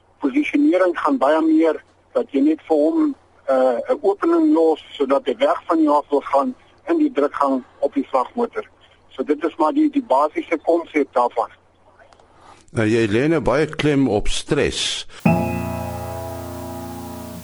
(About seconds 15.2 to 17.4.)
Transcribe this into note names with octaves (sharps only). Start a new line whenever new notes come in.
F2 A#2 E5 G#5 D#7 E7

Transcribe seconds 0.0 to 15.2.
Posisionering gaan baie meer dat jy net vir hom 'n uh, opening los sodat hy weg van jou af wil gaan in die drukgang op die vragmotor. So dit is maar die die basiese konsep daarvan. Nou jy lê nou baie klem op stres.